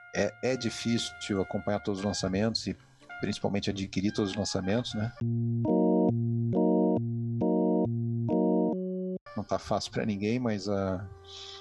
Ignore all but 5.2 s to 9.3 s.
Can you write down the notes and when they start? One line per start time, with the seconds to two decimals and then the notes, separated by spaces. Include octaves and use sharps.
5.21 A#2
5.65 F#3 A#3 D#4
6.09 A#2
6.53 F#3 A#3 D#4
6.97 A#2
7.41 F#3 A#3 D#4
7.85 A#2
8.29 F#3 A#3 D#4
8.73 F#3